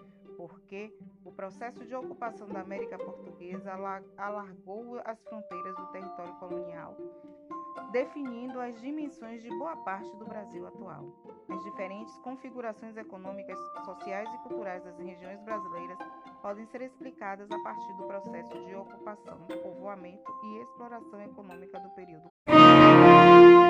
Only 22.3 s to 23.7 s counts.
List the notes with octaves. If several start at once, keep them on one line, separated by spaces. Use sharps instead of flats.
C#3 F3 A#3 D#4
F4